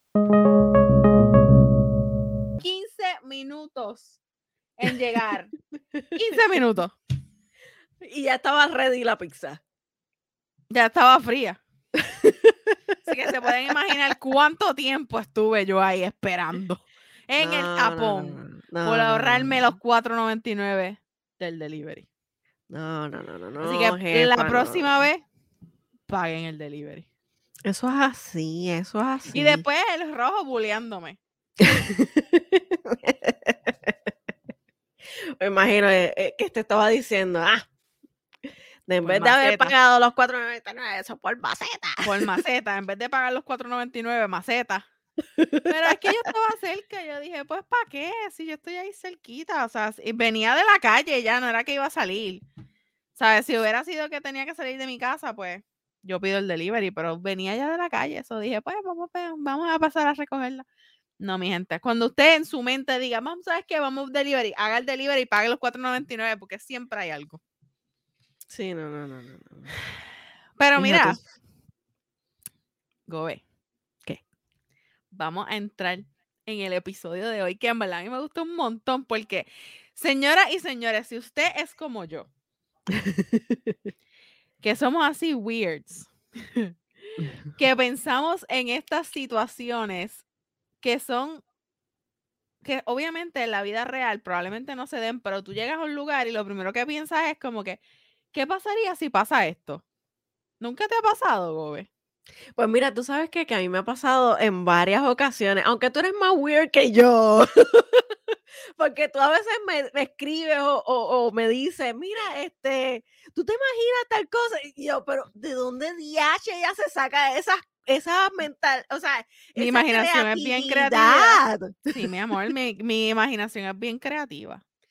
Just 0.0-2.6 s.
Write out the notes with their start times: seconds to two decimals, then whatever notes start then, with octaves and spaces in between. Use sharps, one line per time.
0.15 G#3 D#5
0.30 G#3 D#5
0.45 G#3 C#5
0.60 C2
0.75 C2 C#5
0.89 C2
1.04 G#3 D#5
1.19 A#2
1.34 C2 C#5
1.49 C2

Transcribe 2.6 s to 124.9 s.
15 minutos en llegar. 15 minutos. Y ya estaba ready la pizza. Ya estaba fría. Así que se pueden imaginar cuánto tiempo estuve yo ahí esperando en el No, no, tapón no, por no, ahorrarme no, los 4.99 del delivery. No, no, no, no, no. Así que la jefa, no. próxima vez paguen el delivery. Eso es así, eso es así. Y después el rojo bulleándome. Me imagino eh, eh, que te estaba diciendo, ah, de en Por vez de haber pagado los 4.99, eso por maceta. por maceta, en vez de pagar los 4.99 maceta. Pero es que yo estaba cerca, yo dije, pues ¿para qué? Si yo estoy ahí cerquita, o sea, venía de la calle ya, no era que iba a salir. ¿Sabes? Si hubiera sido que tenía que salir de mi casa, pues yo pido el delivery, pero venía ya de la calle, eso dije, pues vamos, vamos a pasar a recogerla. No, mi gente, cuando usted en su mente diga, vamos, ¿sabes qué? Vamos delivery, haga el delivery y pague los 4.99 porque siempre hay algo. Sí, no, no, no, no. no. Pero mira. Gobe. ¿Qué? Vamos a entrar en el episodio de hoy, que en verdad a mí me gustó un montón, porque, señoras y señores, si usted es como yo, que somos así weirds, que pensamos en estas situaciones que son, que obviamente en la vida real probablemente no se den, pero tú llegas a un lugar y lo primero que piensas es como que, ¿qué pasaría si pasa esto? ¿Nunca te ha pasado, Gobe? Pues mira, tú sabes que, que a mí me ha pasado en varias ocasiones, aunque tú eres más weird que yo, porque tú a veces me, me escribes o, o- me dices, mira, este, tú te imaginas tal cosa, y yo, pero ¿de dónde DH ella se saca esas, esas mental, o sea, Mi esa imaginación es bien creativa. Sí, mi amor, mi, mi imaginación es bien creativa.